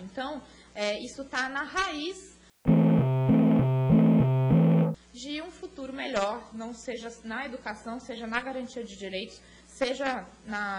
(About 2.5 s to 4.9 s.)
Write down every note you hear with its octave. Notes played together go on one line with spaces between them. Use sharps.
E3 A3 C4
C3
E3 A3 C4
C3
E3 A3 C4
C3
E3 A3 C4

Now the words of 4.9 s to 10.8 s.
de um futuro melhor, não seja na educação, seja na garantia de direitos, seja na